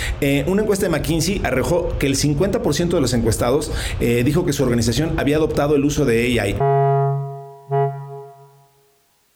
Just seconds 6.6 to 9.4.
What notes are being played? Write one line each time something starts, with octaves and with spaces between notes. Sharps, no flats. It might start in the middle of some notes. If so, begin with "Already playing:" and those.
Already playing: C#3
C#3